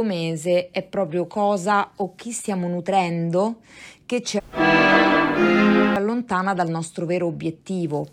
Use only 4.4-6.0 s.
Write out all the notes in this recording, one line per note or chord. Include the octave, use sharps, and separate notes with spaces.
D#3 G3 B3 D4 E4
F3 G#3 C4 F4